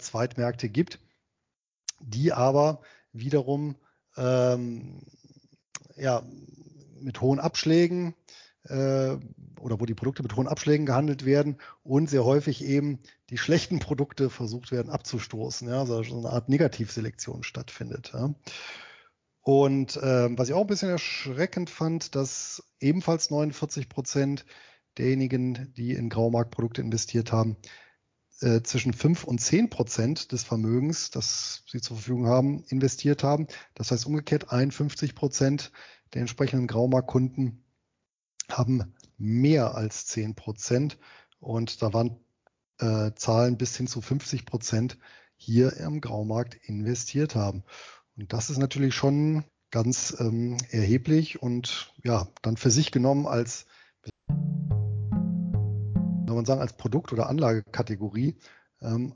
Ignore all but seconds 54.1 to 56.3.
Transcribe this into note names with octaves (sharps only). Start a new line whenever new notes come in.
D3 F3
G#2
F3 G#3
G#2
F3 G#3